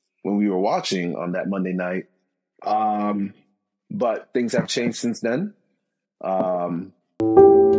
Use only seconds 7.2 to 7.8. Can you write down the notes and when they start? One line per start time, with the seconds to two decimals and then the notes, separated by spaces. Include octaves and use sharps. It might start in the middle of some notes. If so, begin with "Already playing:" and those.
Already playing: A2
7.37 G4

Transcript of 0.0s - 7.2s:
when we were watching on that Monday night. Um, but things have changed since then. Um,